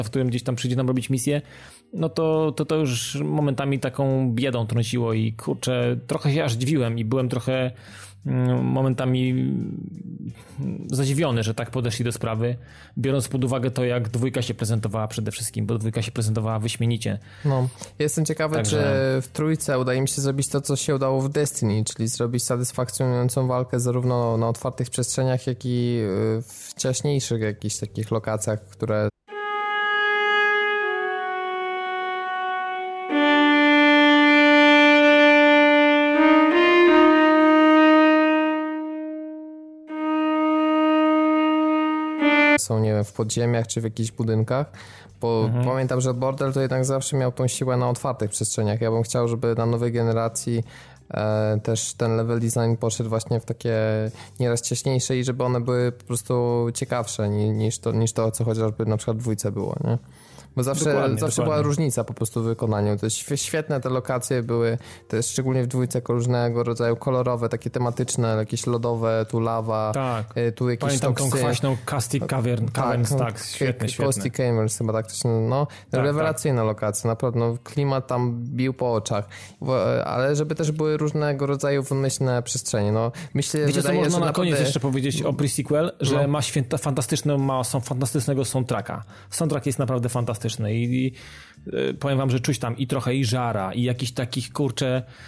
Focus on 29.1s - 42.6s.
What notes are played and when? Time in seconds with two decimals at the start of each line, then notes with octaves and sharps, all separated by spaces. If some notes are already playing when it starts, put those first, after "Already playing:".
29.34 G#4
30.86 F#4
33.12 D4
36.15 D#4
36.53 F4
36.90 D#4
39.94 D#4
42.20 D4